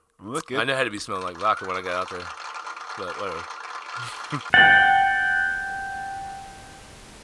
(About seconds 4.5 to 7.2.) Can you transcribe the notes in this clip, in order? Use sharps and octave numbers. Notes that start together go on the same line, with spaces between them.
F#5 G5 A6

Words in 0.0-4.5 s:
look I know I had to be smelling like vodka when I got out there, but whatever.